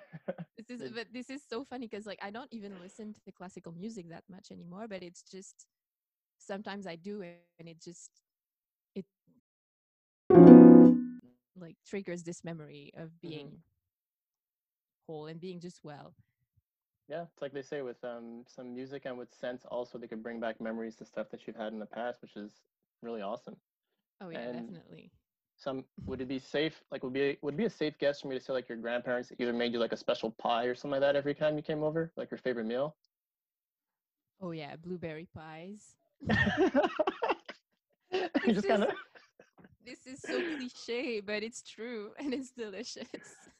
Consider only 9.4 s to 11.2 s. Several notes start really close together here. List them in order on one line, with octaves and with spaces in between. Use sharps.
F#4 F3 C#4 D#4 B3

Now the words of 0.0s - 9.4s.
this is but this is so funny because like i don't even listen to the classical music that much anymore but it's just sometimes i do it and it just it